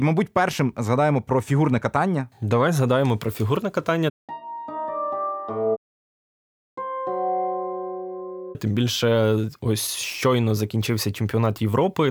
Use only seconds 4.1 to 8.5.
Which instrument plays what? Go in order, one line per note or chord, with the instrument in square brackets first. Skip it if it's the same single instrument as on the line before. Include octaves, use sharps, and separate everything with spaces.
[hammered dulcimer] A#5
D#4
D5
G4
A2
C5
F#3